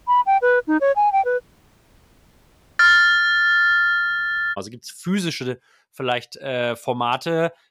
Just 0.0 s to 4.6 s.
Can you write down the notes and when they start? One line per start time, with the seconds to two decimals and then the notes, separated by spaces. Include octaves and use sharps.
0.08 B5
0.26 G5
0.42 B4
0.67 D#4
0.81 C#5
0.96 G#5
1.12 G5
1.25 B4
2.79 F6 A6